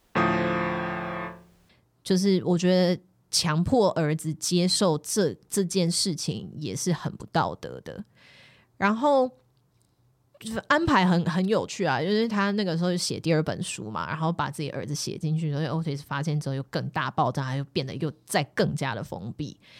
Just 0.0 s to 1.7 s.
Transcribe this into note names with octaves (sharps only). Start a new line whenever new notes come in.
D2 A2 F3 C5 D#6